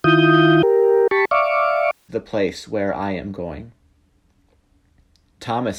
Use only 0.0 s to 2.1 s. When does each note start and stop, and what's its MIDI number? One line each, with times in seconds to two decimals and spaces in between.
0.04 0.62 51
0.04 0.62 64
0.04 0.62 65
0.04 0.62 87
0.04 0.62 91
0.63 1.08 67
0.63 1.08 70
1.11 1.25 67
1.11 1.25 81
1.11 1.25 83
1.11 1.25 85
1.31 1.91 74
1.31 1.91 76
1.31 1.91 77
1.31 1.91 85
1.31 1.91 86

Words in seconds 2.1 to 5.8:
the place where I am going. Thomas